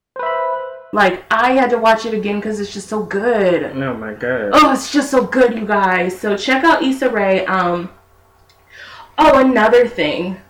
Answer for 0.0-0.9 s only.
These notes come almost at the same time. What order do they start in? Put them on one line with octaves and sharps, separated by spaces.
C5 B4 E5 B5